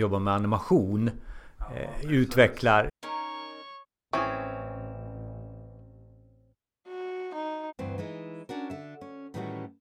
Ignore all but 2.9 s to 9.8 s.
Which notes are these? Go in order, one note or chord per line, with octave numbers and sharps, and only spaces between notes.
C#4 D#4 A#4 C#5 C#6
A1 E3 C4 C#4 G#4 C#6
F#4
D#4
D2 G2 E3 C4
E3 G#3 D#4 E4
C#4 D4 F#4 A#4
D3 E5
C#4
A2 D#3 E3 G3 C#4 F#4